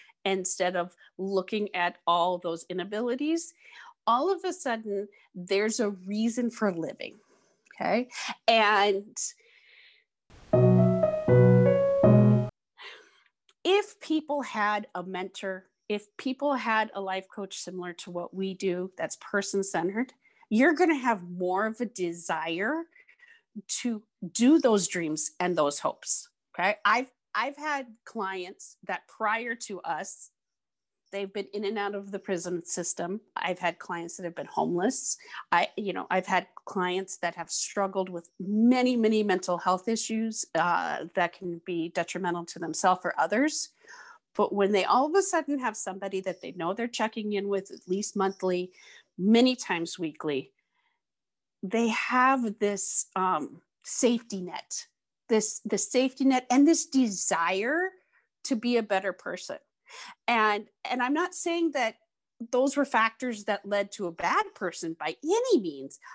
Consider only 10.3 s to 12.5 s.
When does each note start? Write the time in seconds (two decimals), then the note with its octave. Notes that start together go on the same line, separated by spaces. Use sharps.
10.53 B2 F#3 D#5
10.78 E5
11.03 D#5
11.28 B2 F#3 B4
11.66 C#5
12.03 B2 G#3 D#5